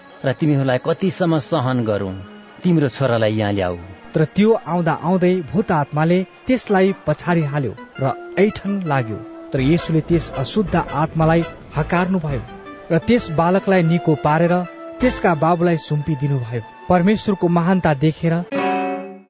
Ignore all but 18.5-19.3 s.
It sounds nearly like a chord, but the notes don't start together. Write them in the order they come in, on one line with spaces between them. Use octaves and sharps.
C#4 G3 F#4